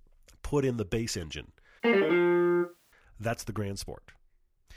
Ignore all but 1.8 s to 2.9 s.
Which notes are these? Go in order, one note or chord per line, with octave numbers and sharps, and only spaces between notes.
A#3
G3
D#3
F3